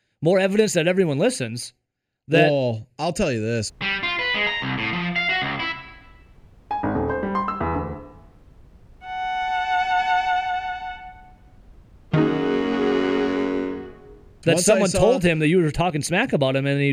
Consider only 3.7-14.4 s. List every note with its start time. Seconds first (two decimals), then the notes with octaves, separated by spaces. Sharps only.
3.82 G3
4.03 F4
4.19 B4
4.34 G#3
4.47 A#5
4.62 C2
4.78 A2
4.93 F3
5.16 F5
5.29 F#4
5.42 C#2
5.60 E4
6.71 G#5
6.83 G#1
6.95 D#1
7.10 C5
7.23 G3
7.35 C6
7.48 E6
7.60 E2
7.74 D2
9.06 F#5 A5
12.14 F#2 D#3 A#3 D#4 F#4 G#4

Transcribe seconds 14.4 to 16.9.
that Once someone saw- told him that you were talking smack about him and he